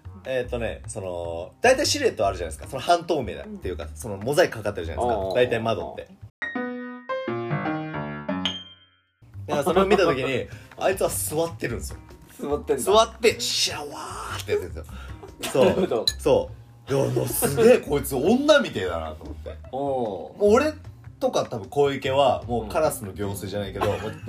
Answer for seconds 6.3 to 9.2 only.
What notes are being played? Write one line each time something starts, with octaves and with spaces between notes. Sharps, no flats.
A#6
B3
C5
A#2
G1
D#3
D2
F#2
G7